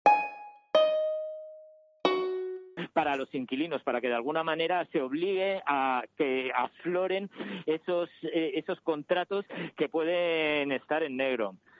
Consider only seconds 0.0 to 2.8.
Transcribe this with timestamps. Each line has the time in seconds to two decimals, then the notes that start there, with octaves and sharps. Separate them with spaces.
0.06 G#5
0.75 D#5
2.05 F#4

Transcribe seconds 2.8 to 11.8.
para los inquilinos, para que de alguna manera se obligue a que afloren esos, eh, esos contratos que pueden estar en negro